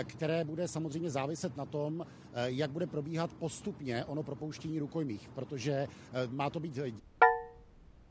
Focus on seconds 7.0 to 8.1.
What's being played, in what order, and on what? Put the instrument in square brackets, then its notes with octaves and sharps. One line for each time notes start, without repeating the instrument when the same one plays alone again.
[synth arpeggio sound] A#4 F#5 A5 B5 A6 A#6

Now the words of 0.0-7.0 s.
které bude samozřejmě záviset na tom, eh, jak bude probíhat postupně ono propouštění rukojmích, protože má to být